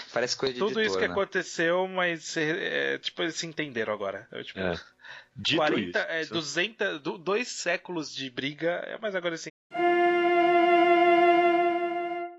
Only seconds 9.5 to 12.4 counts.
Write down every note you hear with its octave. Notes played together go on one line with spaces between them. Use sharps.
F4 F5